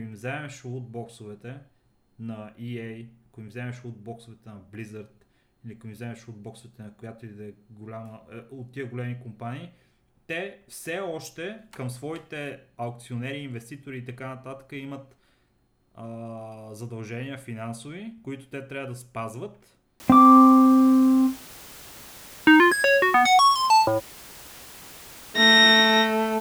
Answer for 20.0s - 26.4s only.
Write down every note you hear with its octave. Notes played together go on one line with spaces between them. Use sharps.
C4 D6
D#4
F4
G#6
C#5
F#4
B3
F#5
C#6
C6
A5
A2
A3 A#6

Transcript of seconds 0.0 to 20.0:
им вземеш лутбоксовете на EA, ако им вземеш лутбоксовете на Blizzard или ако им вземеш лутбоксовете на която и да е голяма, е, от тия големи компании, те все още към своите аукционери, инвеститори и така нататък имат а, задължения финансови, които те трябва да спазват